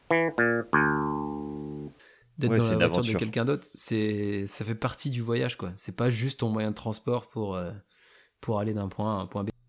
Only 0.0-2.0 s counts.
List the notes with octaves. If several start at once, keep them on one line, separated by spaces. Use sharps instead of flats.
E3
A#2
D2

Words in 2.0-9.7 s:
d'être dans la voiture de quelqu'un d'autre, c'est ça fait partie du voyage quoi. C'est pas juste ton moyen de transport pour euh, pour aller d'un point A à un point B.